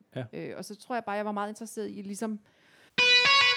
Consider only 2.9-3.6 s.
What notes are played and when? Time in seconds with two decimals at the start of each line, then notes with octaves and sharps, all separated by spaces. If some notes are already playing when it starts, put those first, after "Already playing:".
2.99 B4
3.25 C#5
3.41 B4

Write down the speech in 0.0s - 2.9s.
Ja. Øh, og så tror jeg bare, jeg var meget interesseret i ligesom